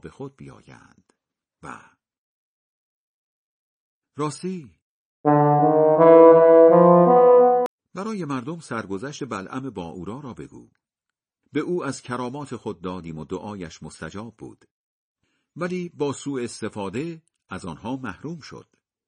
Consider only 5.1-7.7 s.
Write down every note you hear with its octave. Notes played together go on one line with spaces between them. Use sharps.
D3
D#3
E3
E3
F3
B3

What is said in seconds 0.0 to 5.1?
به خود بیایند و راستی